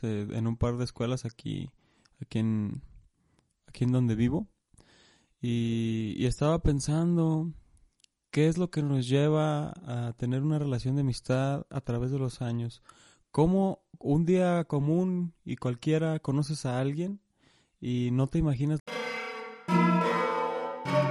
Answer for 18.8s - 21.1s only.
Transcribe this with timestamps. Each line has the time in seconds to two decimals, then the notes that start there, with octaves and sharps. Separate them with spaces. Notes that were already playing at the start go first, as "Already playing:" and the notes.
18.87 A3
19.68 F3 A#3 D#4 E4
20.01 A2 B3 A#4
20.85 C#3 F3 D4